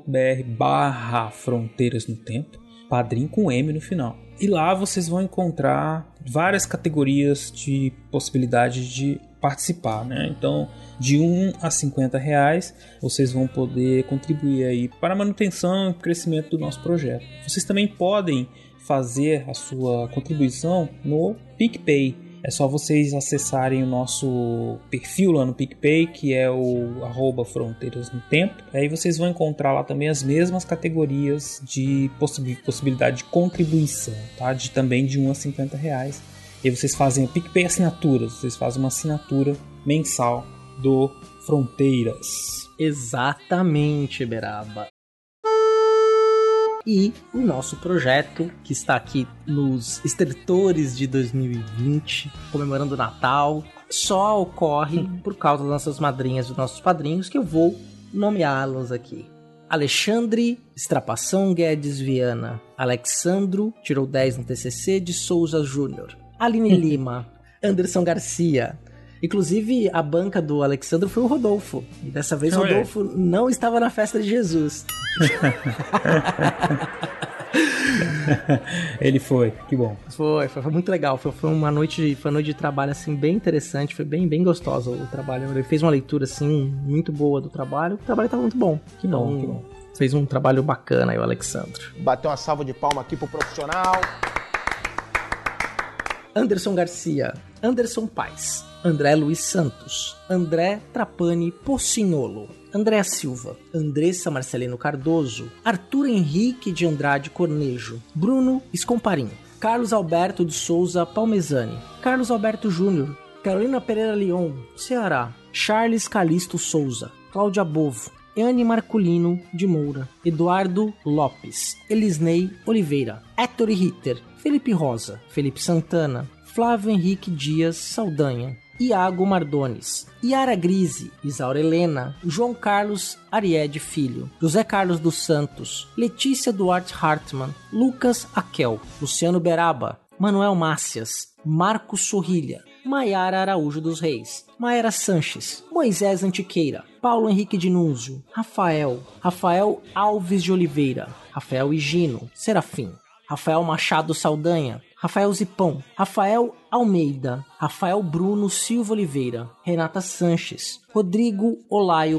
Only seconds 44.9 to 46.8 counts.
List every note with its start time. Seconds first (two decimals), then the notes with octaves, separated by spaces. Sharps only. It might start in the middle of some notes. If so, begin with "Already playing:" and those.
45.45 A4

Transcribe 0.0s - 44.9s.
barra Fronteiras no Tempo, padrim com M no final. E lá vocês vão encontrar várias categorias de possibilidade de participar, né? Então, de 1 a 50 reais, vocês vão poder contribuir aí para a manutenção e crescimento do nosso projeto. Vocês também podem fazer a sua contribuição no PicPay. É só vocês acessarem o nosso perfil lá no PicPay, que é o arroba Fronteiras no Tempo. Aí vocês vão encontrar lá também as mesmas categorias de possi- possibilidade de contribuição, tá? De também de 1 a 50 reais. E vocês fazem o PicPay assinaturas, vocês fazem uma assinatura mensal do Fronteiras. Exatamente, Beraba.